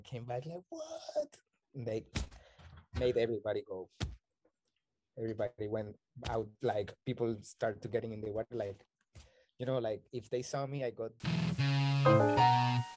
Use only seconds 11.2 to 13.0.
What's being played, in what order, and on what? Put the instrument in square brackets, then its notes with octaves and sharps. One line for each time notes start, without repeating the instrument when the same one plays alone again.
[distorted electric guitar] B1 E2
C#3
[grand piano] A2 C5 D#6
D4 G#4
[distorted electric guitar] B2 [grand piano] F#5 A#5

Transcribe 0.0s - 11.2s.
came back, like, what? And they made everybody go. Everybody went out, like people started to getting in the water, like, you know, like if they saw me, I got